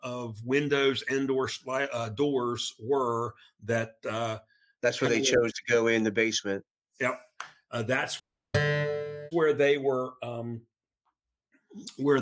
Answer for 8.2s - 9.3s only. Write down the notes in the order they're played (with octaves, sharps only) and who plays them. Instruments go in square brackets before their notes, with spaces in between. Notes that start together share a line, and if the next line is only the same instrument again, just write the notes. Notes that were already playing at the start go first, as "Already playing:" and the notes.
[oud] D3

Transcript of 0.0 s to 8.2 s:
of windows and or uh, doors were that uh, that's where they chose to go in the basement yep uh, that's